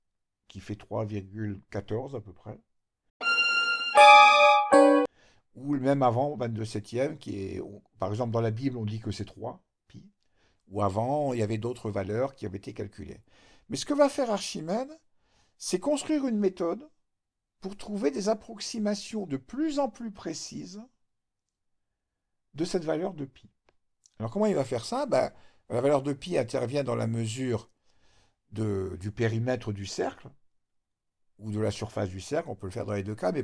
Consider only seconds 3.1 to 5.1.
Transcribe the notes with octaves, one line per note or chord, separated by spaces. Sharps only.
F6
D5 G#5 D6 D#6
D4 B4 C#5 G5